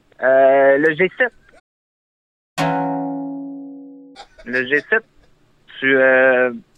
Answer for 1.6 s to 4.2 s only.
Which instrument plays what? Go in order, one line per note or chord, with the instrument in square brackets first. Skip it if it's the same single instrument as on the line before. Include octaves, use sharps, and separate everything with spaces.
[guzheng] E3 F#3 C#4 F4 F#4